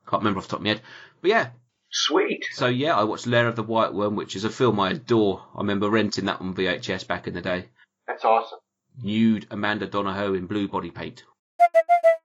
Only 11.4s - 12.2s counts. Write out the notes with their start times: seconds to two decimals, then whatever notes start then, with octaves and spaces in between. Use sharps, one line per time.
11.60 F5
11.75 E5
11.89 F5
12.04 E5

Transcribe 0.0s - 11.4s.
Can't remember off the top of my head. But yeah, Sweet. so yeah, I watched Lair of the White Worm, which is a film I adore. I remember renting that on VHS back in the day. That's awesome. Nude Amanda Donohoe in blue body paint.